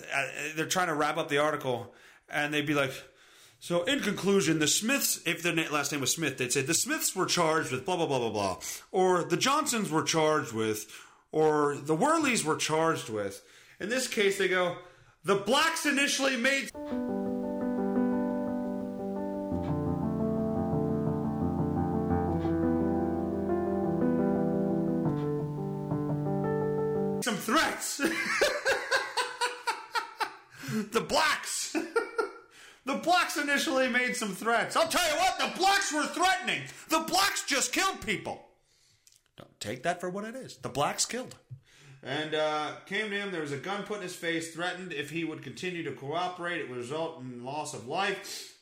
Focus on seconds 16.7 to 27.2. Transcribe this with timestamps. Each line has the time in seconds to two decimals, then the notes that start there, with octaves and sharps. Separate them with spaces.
16.75 D4
16.91 B3
17.08 G3
17.26 B3
17.43 D4
17.61 B3
17.78 G3
17.96 B3
18.12 D4
18.30 D4
18.47 B3
18.64 G3
18.81 B3
18.99 G3
19.16 D4
19.34 D4
19.51 F2
19.68 D3
19.86 F2
20.03 A3
20.20 A3
20.37 A3
20.55 F2
20.73 D3
20.89 A3
21.07 D3
21.24 A3
21.41 F2
21.59 D3
21.76 F2
21.93 A3
22.10 F2
22.28 E3
22.45 E3
22.63 B3
22.80 G3
22.97 F4
23.14 G3
23.32 G3
23.49 F4
23.66 G3
23.84 E3
24.01 B3
24.19 G3
24.36 E3
24.53 G3
24.70 E3
24.88 B3
25.05 D3
25.23 A4
25.39 D3
25.57 G3
25.74 D4
25.91 D3
26.09 D3
26.26 G3
26.44 A4
26.61 A4
26.78 A4
26.95 G3